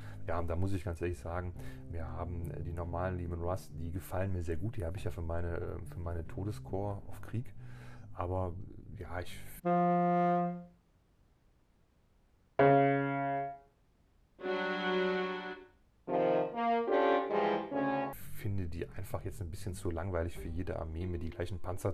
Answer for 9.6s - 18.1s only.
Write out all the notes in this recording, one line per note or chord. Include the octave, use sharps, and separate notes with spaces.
F3
C#3
F#3 G3 D4 F#4
C3 D#3 F3
A#3
C#4 D4 F4 G4 A4
G#2 E3 F3 G3 G#3
D2 C#3 C#4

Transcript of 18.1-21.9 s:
finde die einfach jetzt ein bisschen zu langweilig für jede Armee, mir die gleichen Panzer